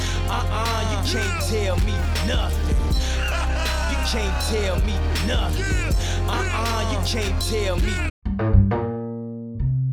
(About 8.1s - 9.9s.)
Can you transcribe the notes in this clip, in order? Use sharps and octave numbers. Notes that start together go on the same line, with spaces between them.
G2
A2
G2
A#2
C3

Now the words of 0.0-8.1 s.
Uh-uh, you can't tell me nothing. You can't tell me nothing. Uh-uh, you can't tell me